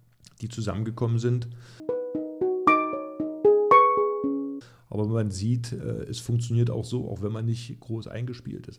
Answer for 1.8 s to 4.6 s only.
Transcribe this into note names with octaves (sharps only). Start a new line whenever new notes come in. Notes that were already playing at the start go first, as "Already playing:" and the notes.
Already playing: D#4
B4
D#4
F#4
D#4 D6
C#5
D#4
G#4
B4 C#6
G#4
C#4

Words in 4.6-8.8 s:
Aber man sieht, äh, es funktioniert auch so, auch wenn man nicht groß eingespielt ist.